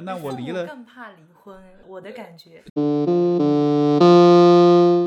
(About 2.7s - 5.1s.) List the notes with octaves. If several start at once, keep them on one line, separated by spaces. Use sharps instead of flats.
D3
F3
D3
F3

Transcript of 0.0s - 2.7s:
那我离了更怕离婚，我的感觉。